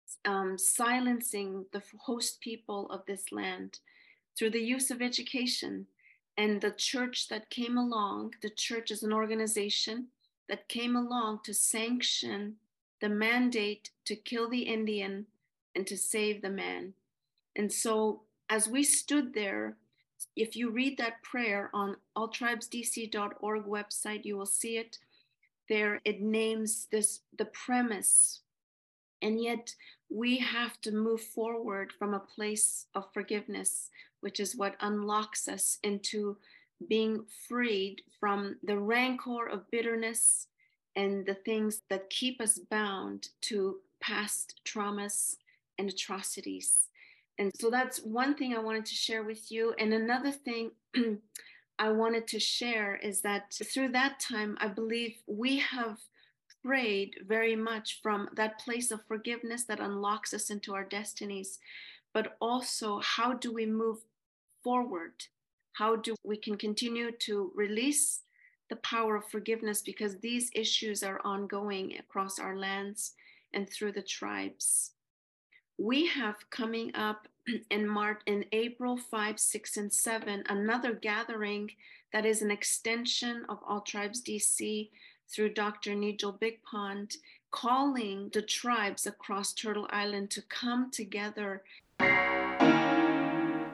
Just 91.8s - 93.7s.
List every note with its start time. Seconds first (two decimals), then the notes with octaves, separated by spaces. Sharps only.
92.00 C2 C#5 A#6 C7
92.60 D#3 E3 A#3 C#4